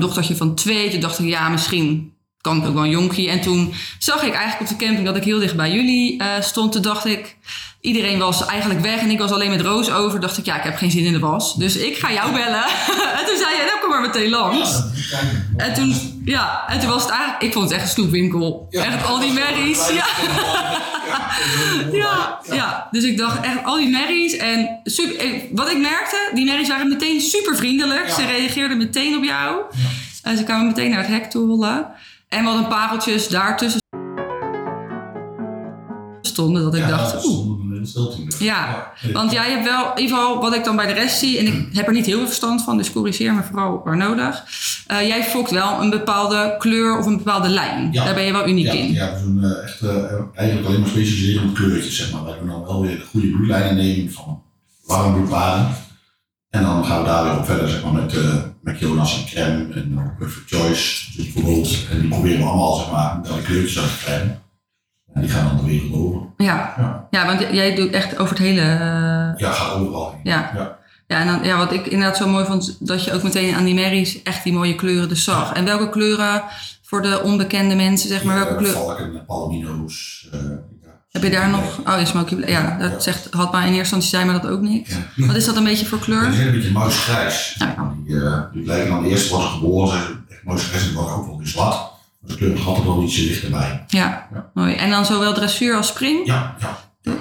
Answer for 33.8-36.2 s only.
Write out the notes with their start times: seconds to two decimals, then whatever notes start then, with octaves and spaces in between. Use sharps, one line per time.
33.93 C#3 F#3
34.17 D2 C#5
34.30 B4
34.41 C#3 A4
34.46 F#3
34.54 G#4
34.66 A1 A4
34.90 A2 F#3 A3 F#4
35.15 A1 G#4
35.39 A2 F#3 A3
35.63 A1
35.88 G#2 G#3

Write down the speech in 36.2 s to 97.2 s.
stonden, dat ik Ja, dacht, oeh. Ja, want jij hebt wel, in ieder geval wat ik dan bij de rest zie, en ik heb er niet heel veel verstand van, dus corrigeer me vooral waar nodig. Uh, jij fokt wel een bepaalde kleur of een bepaalde lijn. Ja. Daar ben je wel uniek ja, in. Ja, we doen uh, echt uh, eigenlijk alleen maar specialiseren op kleurtjes, zeg maar. Wij kunnen dan wel weer de goede bloedlijnen nemen van warm bloedwaarden. En dan gaan we daar weer op verder, zeg maar, met, met Jonas en Crème en Perfect Choice, dus bijvoorbeeld. En die proberen we allemaal, zeg maar, alle kleurtjes uit te krijgen. En die gaan dan de wereld over. Ja. Ja. ja, want jij doet echt over het hele... Uh... Ja, gaat overal heen. Ja. ja. Ja, en dan, ja, wat ik inderdaad zo mooi vond, dat je ook meteen aan die merries echt die mooie kleuren dus zag. En welke kleuren voor de onbekende mensen, zeg maar, welke uh, kleuren? Valken, palomino's. Uh, ja. Heb je daar nog, oh ja, Smoky ja, dat zegt, had maar in eerste instantie zei maar dat ook niet. Ja. Wat is dat een beetje voor kleur? Is een beetje muisgrijs. Die, uh, die lijken eerst was geboren, echt muisgrijs en worden ook wel weer zwart. De kleur had er wel ietsje dichterbij. Ja, ja, mooi. En dan zowel dressuur als spring? Ja, ja.